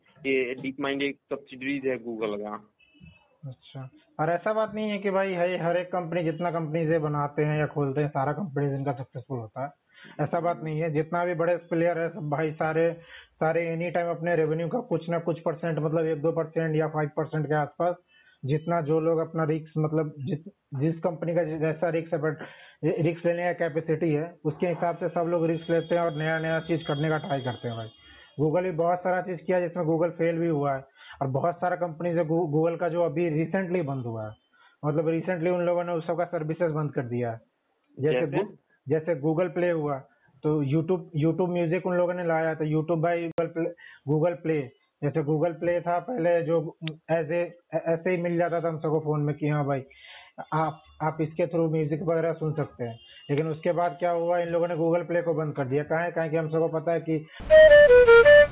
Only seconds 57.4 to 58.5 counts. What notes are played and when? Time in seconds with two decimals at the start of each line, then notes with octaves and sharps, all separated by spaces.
57.51 D#5
57.69 D5
57.88 B4
58.07 A#4
58.24 D5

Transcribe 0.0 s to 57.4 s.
ये डीप माइंड एक सब्सिडरीज है गूगल का। अच्छा। और ऐसा बात नहीं है कि भाई है हर एक कंपनी जितना कंपनी से बनाते हैं या खोलते हैं, सारा कंपनी इनका सक्सेसफुल होता है। ऐसा बात नहीं है। जितना भी बड़े प्लेयर है, सब भाई सारे सारे एनी टाइम अपने रेवेन्यू का कुछ ना कुछ परसेंट मतलब एक दो परसेंट या फाइव परसेंट के आसपास जितना जो लोग अपना रिक्स मतलब जिस जिस कंपनी का जैसा रिक्स है बट रिक्स लेने का कैपेसिटी है उसके हिसाब से सब लोग रिस्क लेते हैं और नया नया चीज़ करने का ट्राई करते हैं भाई। गूगल भी बहुत सारा चीज़ किया जिसमें गूगल फेल भी हुआ है। और बहुत सारा कंपनी से गूगल का जो अभी रिसेंटली बंद हुआ है। मतलब रिसेंटली उन लोगों ने उस सब का सर्विसेज़ बंद कर दिया है। जैसे? जैसे? गूगल प्ले हुआ। तो यूट्यूब यूट्यूब म्यूज़िक उन लोगों ने लाया था। यूट्यूब बाई गूगल प्ले जैसे गूगल प्ले था, पहले जो ऐसे ऐसे ही मिल जाता था हम सबको फ़ोन में कि हाँ भाई, आप आप इसके थ्रू म्यूज़िक वगैरह सुन सकते हैं। लेकिन उसके बाद क्या हुआ, इन लोगों ने गूगल प्ले को बंद कर दिया। कहा कहा कि हम सबको पता है कि